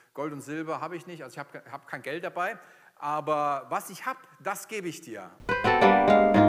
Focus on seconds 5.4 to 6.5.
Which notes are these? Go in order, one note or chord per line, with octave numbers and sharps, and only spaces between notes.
B4 C5
B3 C4 F#4 A4
G3 A#3 B3 D4
G#3 F5
G#2 G#3 F4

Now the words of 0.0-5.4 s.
Gold und Silber habe ich nicht, also ich habe hab kein Geld dabei, aber was ich habe, das gebe ich dir.